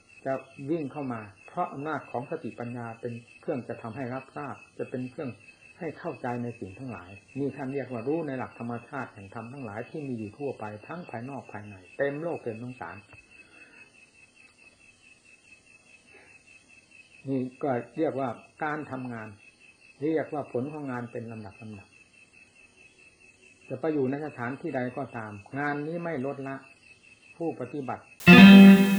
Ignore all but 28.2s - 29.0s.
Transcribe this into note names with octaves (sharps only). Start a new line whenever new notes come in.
F3
B3
G3